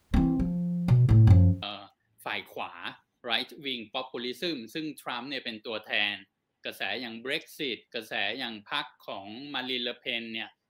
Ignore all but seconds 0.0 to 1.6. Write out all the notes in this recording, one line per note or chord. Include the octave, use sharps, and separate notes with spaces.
E3 C4
F3
B2
A2 A3
F#2 F3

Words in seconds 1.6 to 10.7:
ฝ่ายขวา right wing populism ซึ่งทรัมป์เนี่ยเป็นตัวแทน กระแสอย่าง Brexit กระแสอย่างพรรคของมารีน เลอเปนเนี่ย